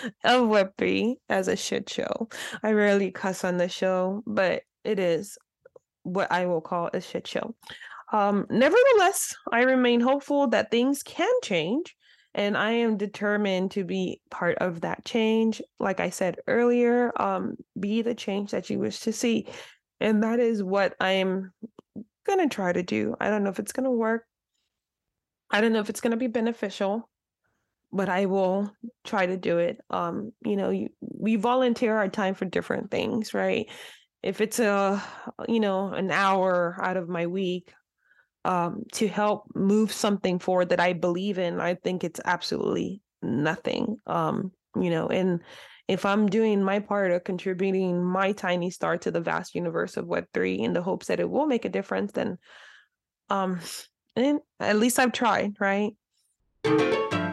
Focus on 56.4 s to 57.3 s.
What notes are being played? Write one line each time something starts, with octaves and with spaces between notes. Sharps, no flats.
C3 D#3 A4
A3 C4 F4
A4 C#5
G2 F3 E5